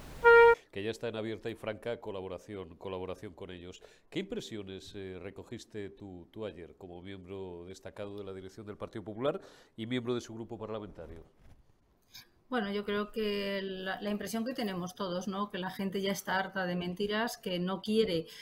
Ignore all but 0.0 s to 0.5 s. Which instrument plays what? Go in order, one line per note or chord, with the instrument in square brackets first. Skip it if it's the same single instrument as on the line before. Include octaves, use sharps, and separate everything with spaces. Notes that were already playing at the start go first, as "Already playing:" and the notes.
[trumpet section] A#4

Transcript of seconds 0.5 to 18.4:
que ya está en abierta y franca colaboración, colaboración con ellos. ¿Qué impresiones eh, recogiste tú? Tú, ayer como miembro destacado de la dirección del Partido Popular y miembro de su grupo parlamentario? Bueno, yo creo que la, impresión que tenemos todos, ¿no? Que la gente ya está harta de mentiras, que no quiere